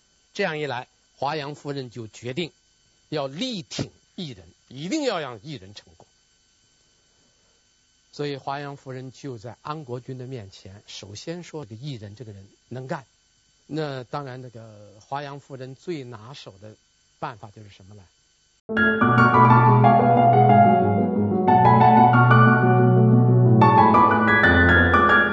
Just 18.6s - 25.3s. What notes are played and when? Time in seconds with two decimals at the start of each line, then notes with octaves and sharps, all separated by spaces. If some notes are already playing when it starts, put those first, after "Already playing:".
18.69 A3
18.77 F6 G#6
18.85 A3
19.01 B2 D6 F#6
19.17 B2 C#6 F6
19.34 A3 B5 D6
19.45 D6
19.50 B2 A5 C#6
19.67 G#3
19.84 B2 F5 G#5
19.99 B3 F5
20.16 B2 F5
20.33 G#3 F#5
20.49 G#2 F5 G#5
20.65 F#3
20.82 G#2
20.98 B3
21.16 G#2
21.31 F#3
21.47 B2 F#5 A5
21.65 A3 G#5 B5
21.80 A3 F#5 A5
21.97 B2 F#5
22.13 B2 C#6 F6
22.30 A3 D6 F#6
22.47 B2
22.63 F#3
22.79 B2
22.96 A3
23.13 B2
23.28 F#3
23.45 A2
23.61 G#3 A5 C#6
23.78 A2 G#5 B5
23.94 B3 B5 D6
24.11 A2 D6 F#6
24.27 G#3 G#6 B6
24.43 F2 F#6 A6
24.61 F3
24.69 F6 G#6
24.77 B3
24.94 G#3 D6 F#6
25.09 F6 G#6